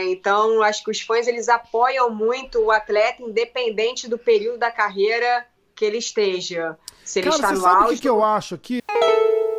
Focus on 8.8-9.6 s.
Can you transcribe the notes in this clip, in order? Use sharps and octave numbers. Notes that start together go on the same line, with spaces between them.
G#4
A#4
E5
A4